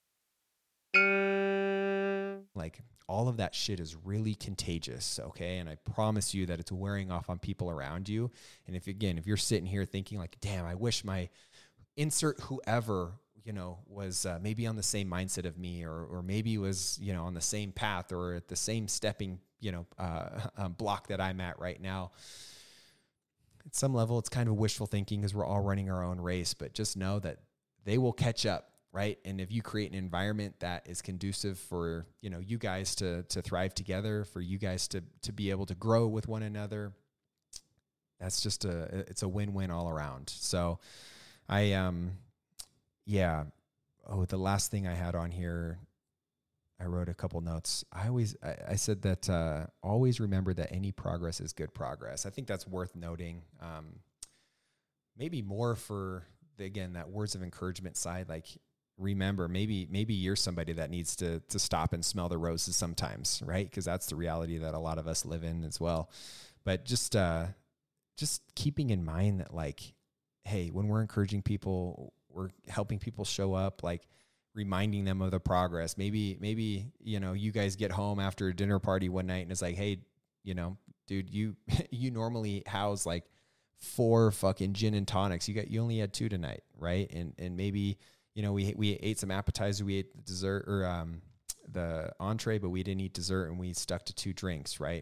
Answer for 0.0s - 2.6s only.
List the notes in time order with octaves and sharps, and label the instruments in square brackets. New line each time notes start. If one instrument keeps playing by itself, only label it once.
[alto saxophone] G3 [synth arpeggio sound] F6 C#7 D#7